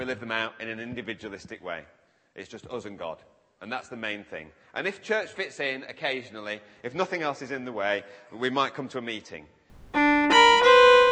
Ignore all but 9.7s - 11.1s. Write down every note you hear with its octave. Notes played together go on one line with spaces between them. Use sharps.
D4
A#4 B5
B4 C5